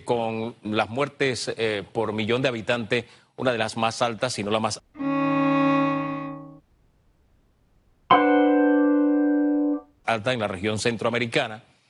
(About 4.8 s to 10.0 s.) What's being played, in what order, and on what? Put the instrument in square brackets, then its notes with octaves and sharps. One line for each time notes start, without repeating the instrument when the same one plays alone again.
[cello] D#3 C#4
[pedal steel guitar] D4 B4 C5 F#5 C6